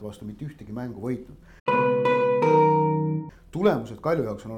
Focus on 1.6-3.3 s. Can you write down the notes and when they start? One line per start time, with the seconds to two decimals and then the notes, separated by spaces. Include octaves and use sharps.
1.68 C#2 B2 B4
2.05 B4
2.42 F#2 D#3 A#4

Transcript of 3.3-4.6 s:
tulemused Kalju jaoks on